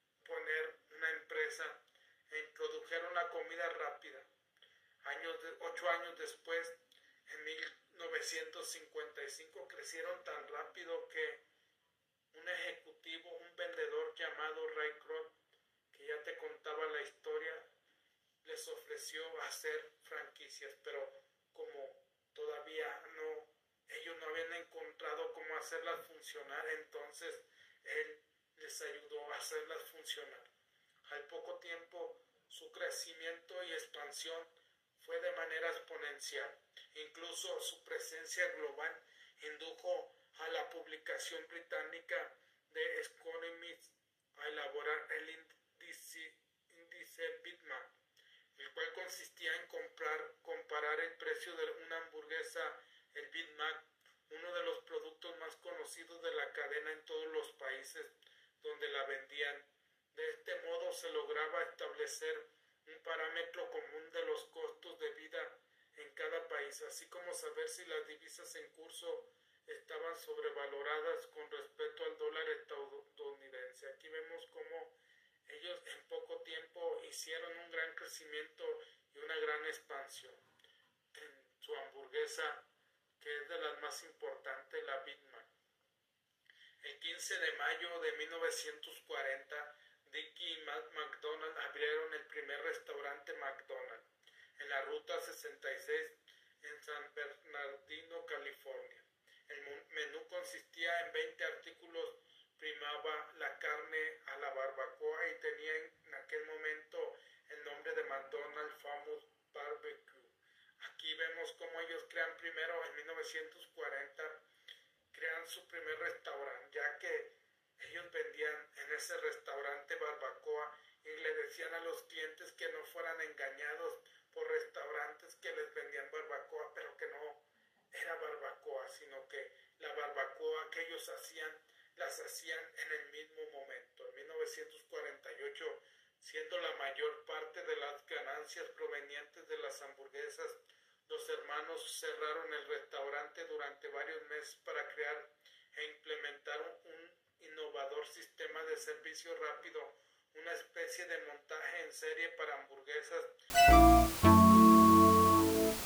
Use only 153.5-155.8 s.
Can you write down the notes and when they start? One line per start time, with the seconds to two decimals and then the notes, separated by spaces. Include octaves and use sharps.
153.55 F5 F#6 B6 E7
153.68 A#1 E4 D6
154.23 F#2 A3 E4 C#6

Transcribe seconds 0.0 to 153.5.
poner una empresa e introdujeron la comida rápida. Años de, ocho años después, en 1955, crecieron tan rápido que un ejecutivo, un vendedor llamado Ray Kroc, que ya te contaba la historia, les ofreció hacer franquicias, pero como todavía no, ellos no habían encontrado cómo hacerlas funcionar, entonces él les ayudó a hacerlas funcionar. Al poco tiempo su crecimiento y expansión fue de manera exponencial. Incluso su presencia global indujo a la publicación británica de Economist a elaborar el índice, índice el cual consistía en comprar, comparar el precio de una hamburguesa, el Bitmark, uno de los productos más conocidos de la cadena en todos los países donde la vendían. De este modo se lograba establecer un parámetro común de los costos de vida en cada país, así como saber si las divisas en curso estaban sobrevaloradas con respecto al dólar estadounidense. Aquí vemos cómo ellos en poco tiempo hicieron un gran crecimiento y una gran expansión en su hamburguesa, que es de las más importantes, la Big Mac. El 15 de mayo de 1940, Dicky y McDonald abrieron el primer restaurante McDonald's en la Ruta 66 en San Bernardino, California. El menú consistía en 20 artículos, primaba la carne a la barbacoa y tenía en aquel momento el nombre de McDonald's Famous Barbecue. Aquí vemos cómo ellos crean primero en 1940, crean su primer restaurante, ya que ellos vendían en ese restaurante barbacoa y le decían a los clientes que no fueran engañados por restaurantes que les vendían barbacoa, pero que no era barbacoa, sino que la barbacoa que ellos hacían, las hacían en el mismo momento. En 1948, siendo la mayor parte de las ganancias provenientes de las hamburguesas, los hermanos cerraron el restaurante durante varios meses para crear e implementar un innovador sistema de servicio rápido, una especie de montaje en serie para hamburguesas.